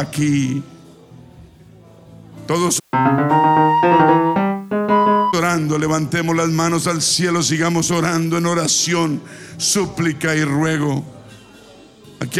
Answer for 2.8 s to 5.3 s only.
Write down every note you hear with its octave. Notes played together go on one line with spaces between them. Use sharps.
C3
C#3
D3
D#3 A#5
D#3
D#3
F3
E3
D#3
E3
G3
G#3
G#3 B5
G#3